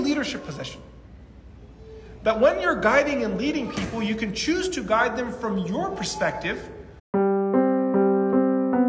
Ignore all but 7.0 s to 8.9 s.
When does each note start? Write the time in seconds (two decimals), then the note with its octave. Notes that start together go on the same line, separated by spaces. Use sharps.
7.14 G3
7.54 C4
7.94 G3
8.33 C4
8.73 B3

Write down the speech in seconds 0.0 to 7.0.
leadership position. That when you're guiding and leading people, you can choose to guide them from your perspective,